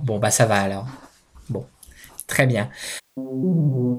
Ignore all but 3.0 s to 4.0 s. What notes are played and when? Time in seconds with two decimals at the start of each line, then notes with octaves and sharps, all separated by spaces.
3.17 C3
3.43 F#3
3.52 E3
3.60 D3
3.68 C3
3.77 B2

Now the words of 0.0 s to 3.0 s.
Bon, bah ça va alors. Bon, très bien.